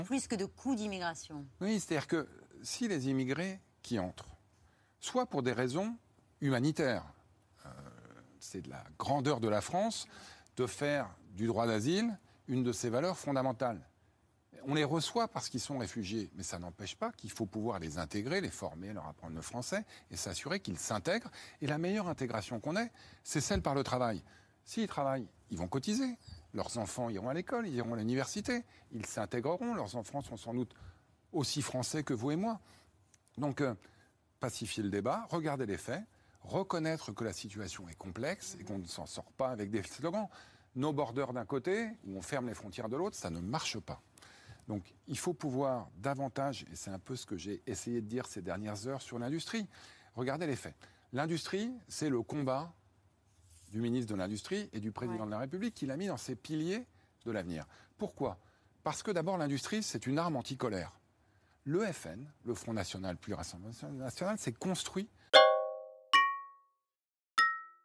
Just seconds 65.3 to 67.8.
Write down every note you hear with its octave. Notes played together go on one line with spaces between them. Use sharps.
C5 C#5 D#5 G5 C#6
C#6 A#6 D7
E6 A#6